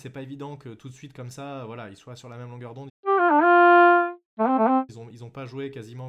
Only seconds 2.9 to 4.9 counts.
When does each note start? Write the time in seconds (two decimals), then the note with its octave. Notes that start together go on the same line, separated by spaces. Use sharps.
3.06 G4
3.19 F4
3.30 D4
3.43 F4
4.39 A3
4.48 C4
4.58 A3
4.68 C4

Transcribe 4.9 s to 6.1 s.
Ils ont, ils ont pas joué quasiment.